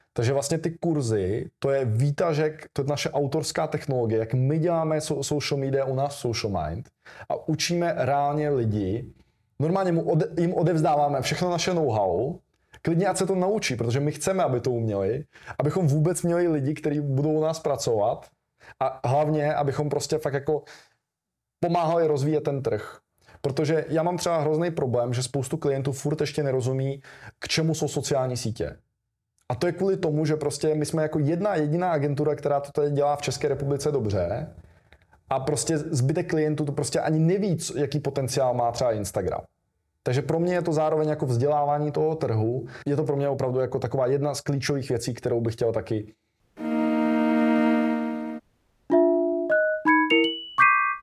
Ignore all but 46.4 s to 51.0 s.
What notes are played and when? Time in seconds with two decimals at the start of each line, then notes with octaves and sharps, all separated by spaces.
46.62 A#3 D#4
48.90 D4 F4 E5
49.50 D#5 F#6
49.85 D#4 B5 G#6 C#7
50.10 E4 A#4 C#7 F7
50.24 F#7
50.58 C#6 D6 G6 B6 C7 D#7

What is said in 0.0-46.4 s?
Takže vlastně ty kurzy, to je výtažek, to je naše autorská technologie, jak my děláme social media u nás Social Mind a učíme reálně lidi, normálně mu ode, jim odevzdáváme všechno naše know-how, klidně ať se to naučí, protože my chceme, aby to uměli, abychom vůbec měli lidi, kteří budou u nás pracovat a hlavně, abychom prostě fakt jako pomáhali rozvíjet ten trh. Protože já mám třeba hrozný problém, že spoustu klientů furt ještě nerozumí, k čemu jsou sociální sítě. A to je kvůli tomu, že prostě my jsme jako jedna jediná agentura, která to tady dělá v České republice dobře a prostě zbytek klientů to prostě ani neví, jaký potenciál má třeba Instagram. Takže pro mě je to zároveň jako vzdělávání toho trhu. Je to pro mě opravdu jako taková jedna z klíčových věcí, kterou bych chtěl taky